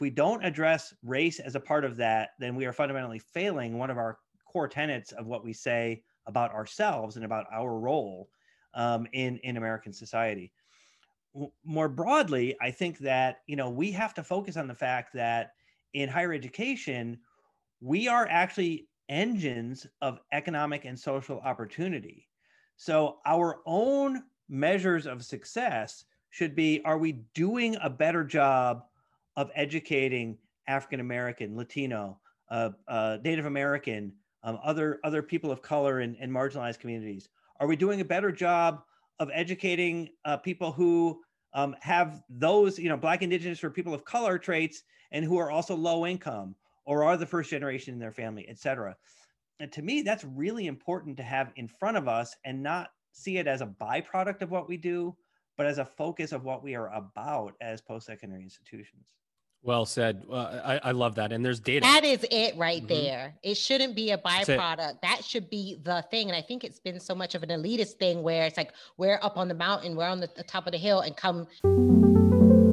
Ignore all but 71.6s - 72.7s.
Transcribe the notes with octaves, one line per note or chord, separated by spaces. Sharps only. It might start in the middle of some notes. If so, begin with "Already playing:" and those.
F#2 G4
B3
F#3 A3 B3
G4
F#2 A4
B4
F#3 A3
C5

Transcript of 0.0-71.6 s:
we don't address race as a part of that, then we are fundamentally failing one of our core tenets of what we say about ourselves and about our role um, in in American society. More broadly, I think that you know we have to focus on the fact that in higher education, we are actually engines of economic and social opportunity. So our own measures of success should be are we doing a better job of educating African American, Latino, uh, uh, Native American, um, other other people of color and, and, marginalized communities? Are we doing a better job of educating uh, people who um, have those, you know, Black, Indigenous, or people of color traits, and who are also low income? or are the first generation in their family, et cetera. And to me, that's really important to have in front of us and not see it as a byproduct of what we do, but as a focus of what we are about as post secondary institutions. Well said. Uh, I, I love that. And there's data. That is it right mm-hmm. there. It shouldn't be a byproduct. That should be the thing. And I think it's been so much of an elitist thing where it's like we're up on the mountain, we're on the, the top of the hill, and come